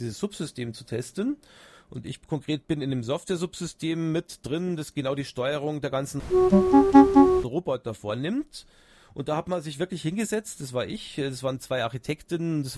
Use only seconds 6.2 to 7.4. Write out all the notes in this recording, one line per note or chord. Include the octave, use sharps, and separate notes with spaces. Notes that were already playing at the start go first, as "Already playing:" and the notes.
F#4
G3 F#4
C#4 G4
C#4 G4
C#4 F#4